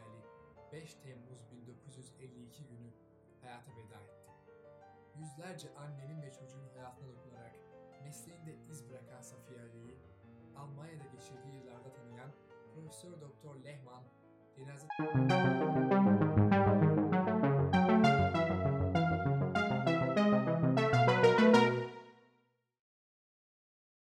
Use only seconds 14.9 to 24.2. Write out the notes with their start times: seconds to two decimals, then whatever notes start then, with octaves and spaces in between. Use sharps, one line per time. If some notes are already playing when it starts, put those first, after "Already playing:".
Already playing: G#5
14.99 D#3
15.14 C3
15.29 F#3 G5
15.44 C3
15.60 D#3
15.75 C3
15.91 G3
16.06 G#2
16.21 D#3
16.37 G#2
16.51 G3
16.66 G#2
16.81 D#3
16.97 G#2
17.12 F#3
17.27 A3
17.43 C#3
17.58 F#2
17.73 F#3 G5
17.88 A3
18.04 C#3 F5
18.18 F#2
18.34 E3 E5
18.49 F#2
18.65 C#3
18.80 F#2
18.95 E3 F5
19.11 F#2
19.25 C#3
19.41 F#2
19.55 G#3 F5
19.70 C3
19.86 E3 E5
20.01 C3
20.16 G#3 D#5
20.32 C3
20.47 E3
20.63 C3
20.77 A3 E5
20.93 B2 F5
21.07 F#3 B4
21.22 B2 A#4
21.38 A3 B4
21.53 B2 A#4